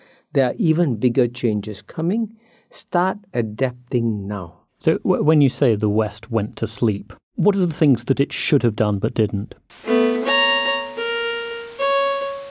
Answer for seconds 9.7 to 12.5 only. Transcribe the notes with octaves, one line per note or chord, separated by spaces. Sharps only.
A3 B3
C#5 A#5
A#4
C#5